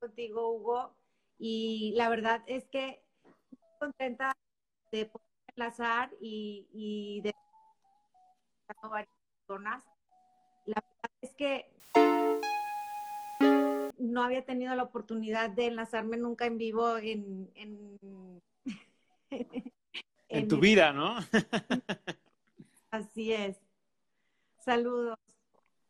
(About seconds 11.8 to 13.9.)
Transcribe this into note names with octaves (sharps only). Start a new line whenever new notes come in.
D4 F4 A4 F5 A#5
G#5
C#4 G#4 D5